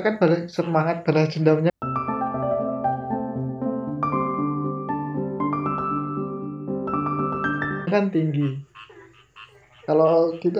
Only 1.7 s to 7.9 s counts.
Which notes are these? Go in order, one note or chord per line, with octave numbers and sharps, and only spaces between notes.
C3 E6
D6
A3 C4 A5
G5
C3 E5
D5
E5
A3 C4
E5
C3 G5
A3 C4 A5
C3
A3 C4
D3
D6
G3 C4 C6
D3
G3 C4
D3 A5
G3 C4
D3 C6
D6
G3 C4 E6
E6
D3
G3 C4
D3
G3 C4
E6
D3 D6
D6
G3 C4 E6
E6
D3 G6
A6
G3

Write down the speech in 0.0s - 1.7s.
kan balas, semangat balas dendamnya